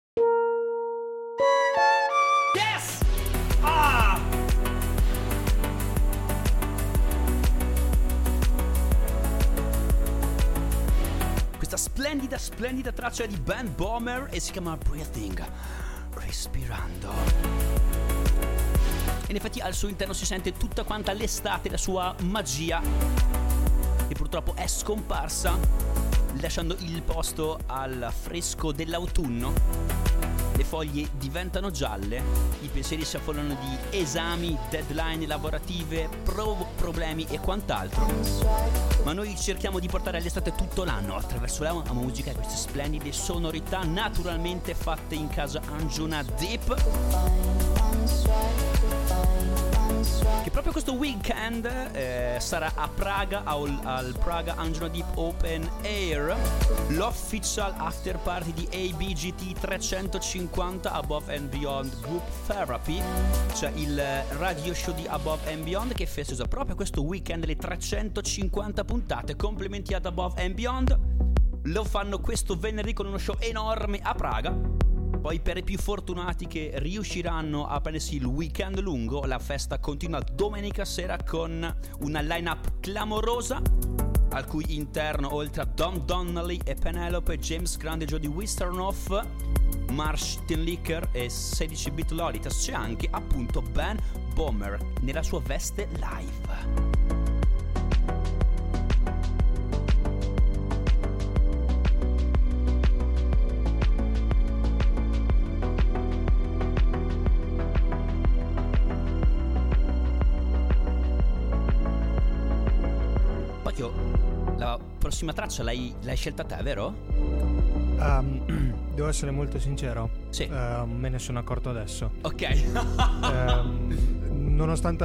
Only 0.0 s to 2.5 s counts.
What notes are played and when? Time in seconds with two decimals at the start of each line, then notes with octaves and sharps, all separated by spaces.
0.17 A#4
1.40 C#5 B5
1.77 F5 A5
2.12 D6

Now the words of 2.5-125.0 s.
Yes! Ah! Questa splendida, splendida traccia di Band Bomber e si chiama Breathing, respirando. E in effetti al suo interno si sente tutta quanta l'estate, la sua magia, che purtroppo è scomparsa, lasciando il posto al fresco dell'autunno le foglie diventano gialle, i pensieri si affollano di esami, deadline lavorative, pro- problemi e quant'altro. Ma noi cerchiamo di portare l'estate tutto l'anno attraverso la musica e queste splendide sonorità naturalmente fatte in casa Anjuna Deep. Che proprio questo weekend eh, sarà a Praga al, al Praga Anjuna Deep Open Air l'official after party di ABGT 350 Above and Beyond Group Therapy cioè il radio show di Above and Beyond che festeggia proprio questo weekend le 350 puntate complimenti ad Above and Beyond. Lo fanno questo venerdì con uno show enorme a Praga poi per i più fortunati che riusciranno a prendersi il weekend lungo, la festa continua domenica sera con una line-up clamorosa al cui interno oltre a Dom Donnelly e Penelope, James Grande, Jodie Wisternoff, Marsh Tinlicker e 16 bit Lolitas c'è anche appunto Ben Bomber nella sua veste live. Prossima traccia l'hai, l'hai scelta te, vero? Ehm, devo essere molto sincero. Sì. Ehm, me ne sono accorto adesso. Ok. Ehm, nonostante